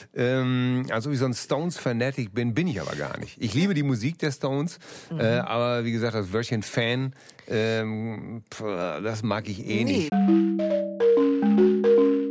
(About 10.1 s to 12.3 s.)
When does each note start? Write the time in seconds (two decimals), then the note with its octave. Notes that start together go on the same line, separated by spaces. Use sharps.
10.12 G3
10.28 E4
10.59 D#5
10.70 D5
11.00 A#4
11.17 C#4
11.42 G#3
11.58 F#4
11.84 A#4
11.98 C#4